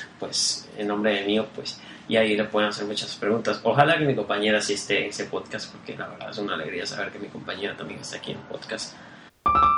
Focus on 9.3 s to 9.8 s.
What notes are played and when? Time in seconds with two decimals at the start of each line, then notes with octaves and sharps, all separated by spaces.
9.46 D6
9.55 E6
9.63 D6